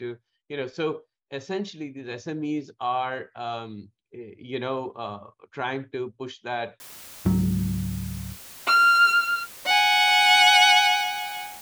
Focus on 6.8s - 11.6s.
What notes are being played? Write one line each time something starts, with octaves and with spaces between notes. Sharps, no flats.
C#2 G#2 F#3
F6
F#5 G#5